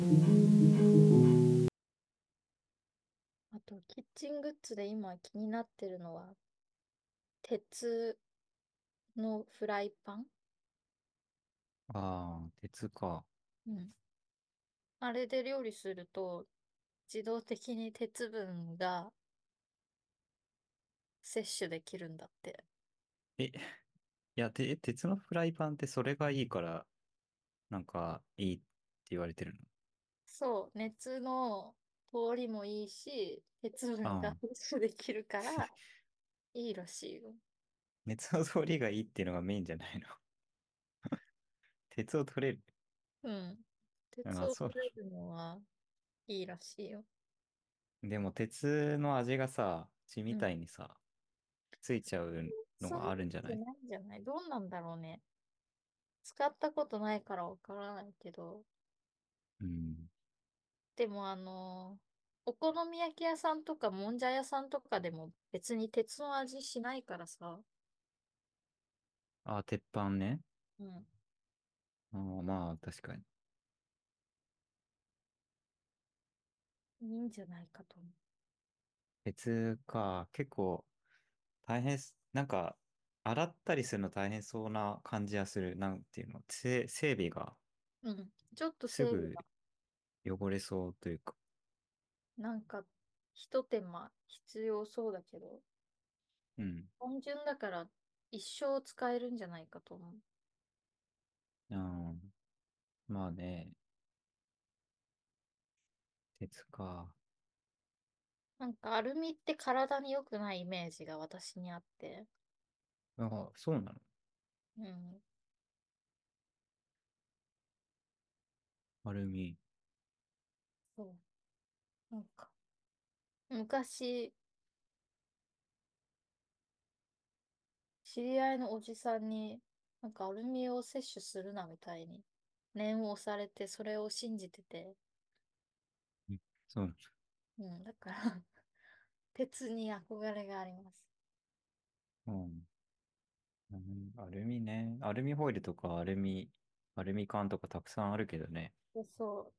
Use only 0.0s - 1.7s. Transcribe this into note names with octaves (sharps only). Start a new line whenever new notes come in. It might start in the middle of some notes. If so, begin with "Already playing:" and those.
Already playing: F3
D#3
G#3
G#3
D#3
G#3
D#3
B2